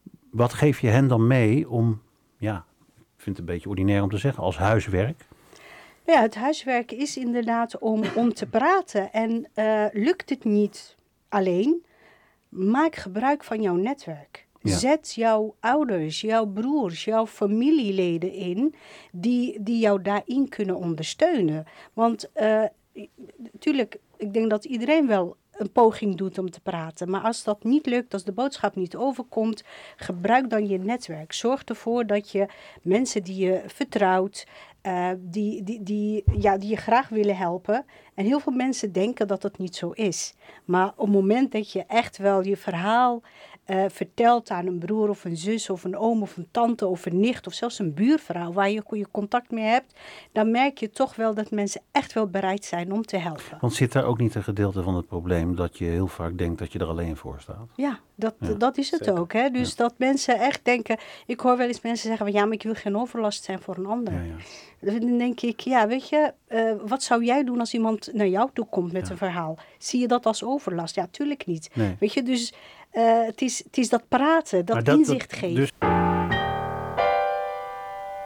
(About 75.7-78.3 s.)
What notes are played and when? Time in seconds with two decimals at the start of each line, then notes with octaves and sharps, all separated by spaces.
75.82 F2 F3 A#3 D4 G#4
76.30 D#1 G5 A#6 G7
76.97 B4 C5 D5 F5 G5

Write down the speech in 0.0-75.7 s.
Wat geef je hen dan mee om ja, vind het een beetje ordinair om te zeggen, als huiswerk? Ja, het huiswerk is inderdaad om, om te praten. En uh, lukt het niet alleen, maak gebruik van jouw netwerk. Ja. Zet jouw ouders, jouw broers, jouw familieleden in die, die jou daarin kunnen ondersteunen. Want natuurlijk, uh, ik denk dat iedereen wel een poging doet om te praten. Maar als dat niet lukt, als de boodschap niet overkomt, gebruik dan je netwerk. Zorg ervoor dat je mensen die je vertrouwt, uh, die, die, die, ja, die je graag willen helpen. En heel veel mensen denken dat dat niet zo is. Maar op het moment dat je echt wel je verhaal uh, vertelt aan een broer of een zus of een oom of een tante of een nicht of zelfs een buurvrouw waar je goede contact mee hebt, dan merk je toch wel dat mensen echt wel bereid zijn om te helpen. Want zit daar ook niet een gedeelte van het probleem dat je heel vaak denkt dat je er alleen voor staat? Ja, dat, ja. dat is het Zeker. ook. Hè? Dus ja. dat mensen echt denken, ik hoor wel eens mensen zeggen van ja, maar ik wil geen overlast zijn voor een ander. Ja, dan denk ik, ja, weet je, uh, wat zou jij doen als iemand naar jou toe komt met een verhaal? Zie je dat als overlast? Ja, tuurlijk niet. Nee. Weet je, dus uh, het, is, het is dat praten, dat, dat inzicht dat, geven.